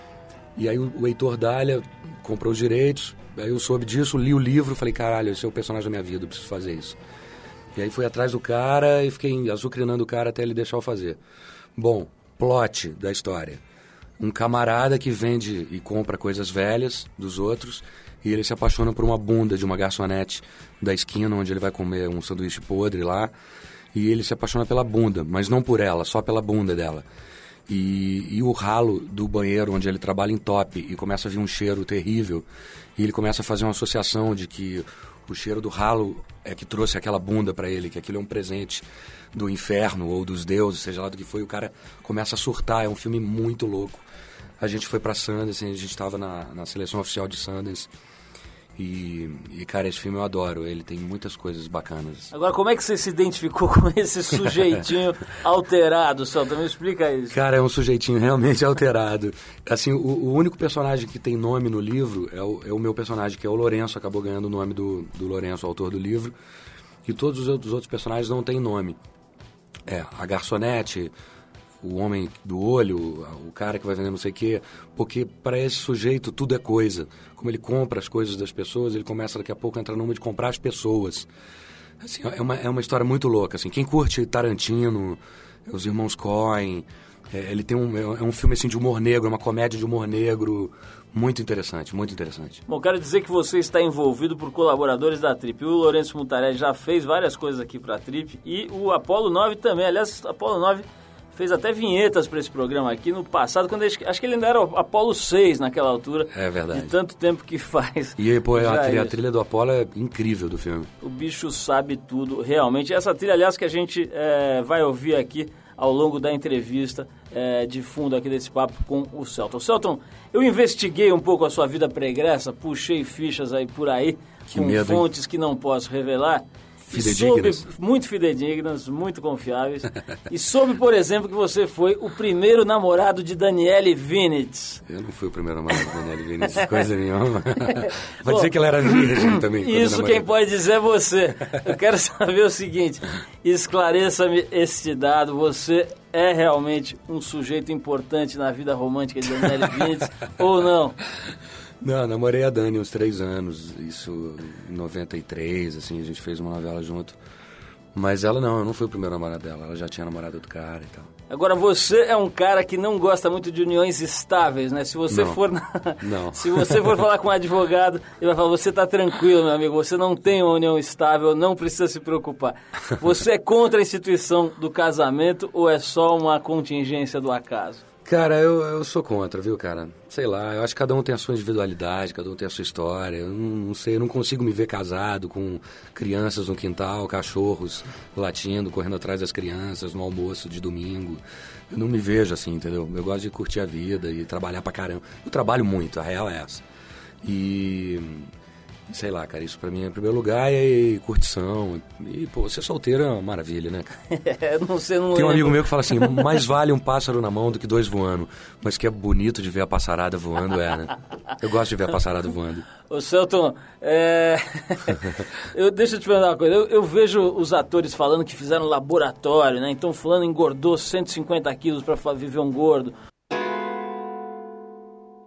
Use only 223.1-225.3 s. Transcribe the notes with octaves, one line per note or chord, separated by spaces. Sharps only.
G#3 A3 B3 F4 F#4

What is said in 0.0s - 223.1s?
E aí o, Heitor Dália comprou os direitos, aí eu soube disso, li o livro, falei, caralho, esse é o personagem da minha vida, eu preciso fazer isso. E aí fui atrás do cara e fiquei azucrinando o cara até ele deixar eu fazer. Bom, plot da história. Um camarada que vende e compra coisas velhas dos outros e ele se apaixona por uma bunda de uma garçonete da esquina onde ele vai comer um sanduíche podre lá. e ele se apaixona pela bunda, mas não por ela, só pela bunda dela. E, e, o ralo do banheiro onde ele trabalha em top e começa a vir um cheiro terrível e ele começa a fazer uma associação de que o cheiro do ralo é que trouxe aquela bunda para ele, que aquilo é um presente do inferno ou dos deuses, seja lá do que foi. O cara começa a surtar, é um filme muito louco. A gente foi para Sundance, a gente estava na, na seleção oficial de Sundance e, e, cara, esse filme eu adoro. Ele tem muitas coisas bacanas. Agora, como é que você se identificou com esse sujeitinho alterado, Celta? Me explica isso. Cara, é um sujeitinho realmente alterado. Assim, o, o, único personagem que tem nome no livro é o, é o meu personagem, que é o Lourenço. Acabou ganhando o nome do, do Lourenço, autor do livro. E todos os outros, os outros personagens não têm nome. É, a garçonete, o homem do olho, o cara que vai vender não sei o quê, porque para esse sujeito tudo é coisa. Como ele compra as coisas das pessoas, ele começa daqui a pouco a entrar numa de comprar as pessoas. Assim, é, uma, é uma história muito louca. Assim, quem curte Tarantino, os irmãos Coen, é, ele tem um, é, é um filme assim de humor negro, é uma comédia de humor negro muito interessante, muito interessante. Bom, quero dizer que você está envolvido por colaboradores da Trip. O Lourenço Mutarelli já fez várias coisas aqui para a Trip e o Apolo 9 também. Aliás, Apolo 9 fez até vinhetas para esse programa aqui no passado, quando ele, acho que ele ainda era o Apolo 6 naquela altura. É verdade. De tanto tempo que faz. E pô, a, trilha, a trilha do Apolo é incrível do filme. O bicho sabe tudo, realmente. Essa trilha, aliás, que a gente é, vai ouvir aqui ao longo da entrevista é, de fundo aqui desse papo com o Celton. Celton, eu investiguei um pouco a sua vida pregressa, puxei fichas aí por aí, que com medo, fontes hein? que não posso revelar. Fidedignas. Soube, muito fidedignas, muito confiáveis. e soube, por exemplo, que você foi o primeiro namorado de Daniele Vinitz. Eu não fui o primeiro namorado de Daniele Vinitz, coisa nenhuma. Vai dizer que ela era virgem também. Isso quem pode dizer é você. Eu quero saber o seguinte, esclareça-me este dado. Você é realmente um sujeito importante na vida romântica de Daniele Vinitz ou não? Não, namorei a Dani uns três anos, isso em 93, assim, a gente fez uma novela junto. Mas ela não, eu não fui o primeiro namorado dela, ela já tinha namorado outro cara e tal. Agora você é um cara que não gosta muito de uniões estáveis, né? Se você não, for na... não. se você for falar com um advogado, ele vai falar: "Você está tranquilo, meu amigo, você não tem uma união estável, não precisa se preocupar". Você é contra a instituição do casamento ou é só uma contingência do acaso? Cara, eu, eu sou contra, viu, cara? Sei lá, eu acho que cada um tem a sua individualidade, cada um tem a sua história. Eu não, não sei, eu não consigo me ver casado com crianças no quintal, cachorros latindo, correndo atrás das crianças no almoço de domingo. Eu não me vejo assim, entendeu? Eu gosto de curtir a vida e trabalhar pra caramba. Eu trabalho muito, a real é essa. E sei lá, cara, isso pra mim é em primeiro lugar é curtição. E, pô, ser solteiro é uma maravilha, né, cara? É, não sei, não Tem um amigo meu que fala assim: mais vale um pássaro na mão do que dois voando. Mas que é bonito de ver a passarada voando, é, né? Eu gosto de ver a passarada voando. Ô, Celton, é... eu, deixa eu te perguntar uma coisa. Eu, eu, vejo os atores falando que fizeram laboratório, né? Então, fulano engordou 150 quilos pra viver um gordo.